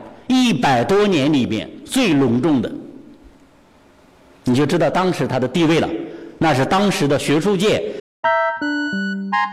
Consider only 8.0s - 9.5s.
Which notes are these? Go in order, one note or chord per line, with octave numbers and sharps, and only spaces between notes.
E5 A#5 G6
D4 F#6
G3
G#5 A#5 C6